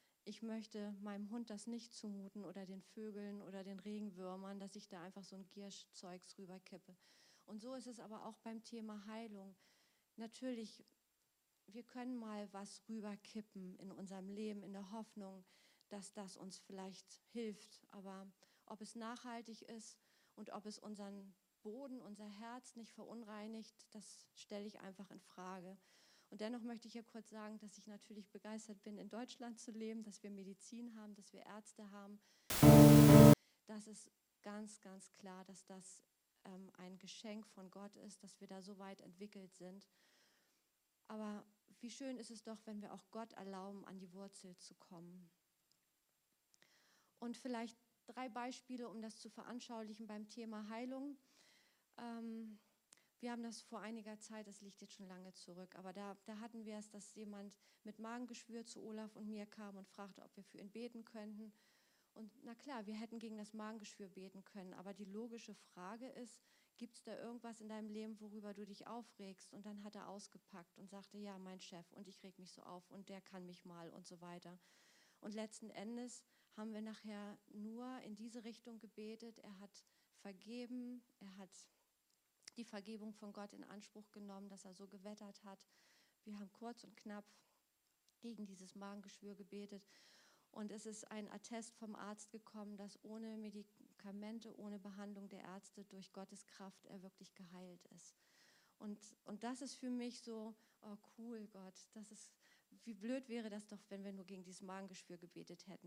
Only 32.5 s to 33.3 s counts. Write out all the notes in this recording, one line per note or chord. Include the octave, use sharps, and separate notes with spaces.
E1 D2 D3 A3 D4
E1 D3 A3 D4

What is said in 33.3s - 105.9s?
Das ist ganz, ganz klar, dass das ähm, ein Geschenk von Gott ist, dass wir da so weit entwickelt sind. Aber wie schön ist es doch, wenn wir auch Gott erlauben, an die Wurzel zu kommen. Und vielleicht drei Beispiele, um das zu veranschaulichen beim Thema Heilung. Ähm, wir haben das vor einiger Zeit, das liegt jetzt schon lange zurück, aber da, da hatten wir es, dass jemand mit Magengeschwür zu Olaf und mir kam und fragte, ob wir für ihn beten könnten. Und na klar, wir hätten gegen das Magengeschwür beten können, aber die logische Frage ist, gibt es da irgendwas in deinem Leben, worüber du dich aufregst? Und dann hat er ausgepackt und sagte, ja, mein Chef und ich reg mich so auf und der kann mich mal und so weiter. Und letzten Endes haben wir nachher nur in diese Richtung gebetet. Er hat vergeben, er hat die Vergebung von Gott in Anspruch genommen, dass er so gewettert hat. Wir haben kurz und knapp gegen dieses Magengeschwür gebetet. Und es ist ein Attest vom Arzt gekommen, dass ohne Medikamente, ohne Behandlung der Ärzte durch Gottes Kraft er wirklich geheilt ist. Und, und das ist für mich so, oh cool, Gott, das ist, wie blöd wäre das doch, wenn wir nur gegen dieses Magengeschwür gebetet hätten.